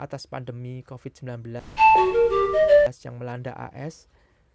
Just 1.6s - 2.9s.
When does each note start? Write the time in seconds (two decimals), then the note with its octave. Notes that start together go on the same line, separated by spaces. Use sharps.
1.78 A5
1.96 F#4
2.13 A#4
2.29 G4
2.53 D#5
2.68 D5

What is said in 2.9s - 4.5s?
yang melanda AS,